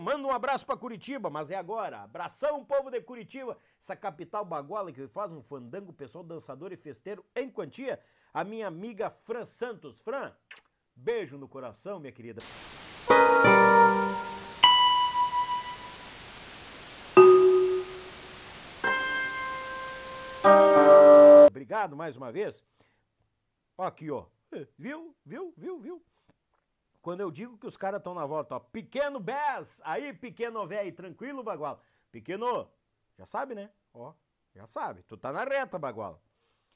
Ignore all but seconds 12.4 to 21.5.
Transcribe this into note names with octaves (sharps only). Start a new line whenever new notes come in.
C#4 A#4 B4 D#5
G3 D5
B5
F#4
C5 C6
G3 D#4
D3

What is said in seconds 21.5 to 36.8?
Obrigado mais uma vez. Aqui, ó. Viu? Viu? Viu? Viu? Quando eu digo que os caras estão na volta, ó, pequeno Bess, aí pequeno velho, tranquilo, Bagual. Pequeno, já sabe, né? Ó, já sabe, tu tá na reta, Bagual.